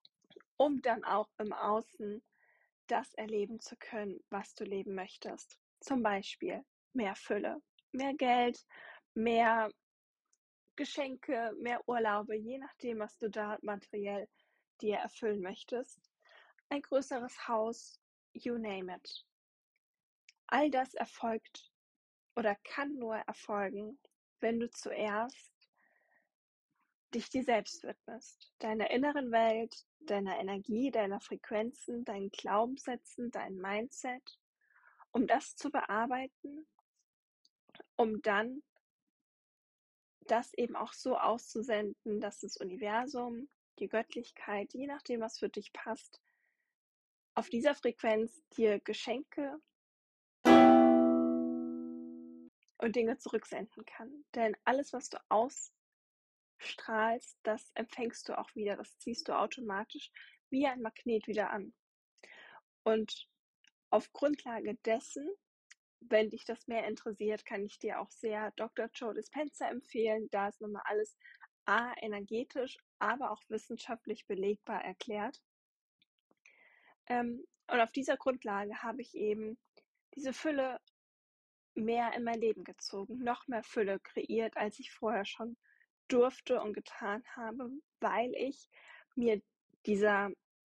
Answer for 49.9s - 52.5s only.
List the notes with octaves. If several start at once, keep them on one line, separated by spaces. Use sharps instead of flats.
B3 E4 G4 C#5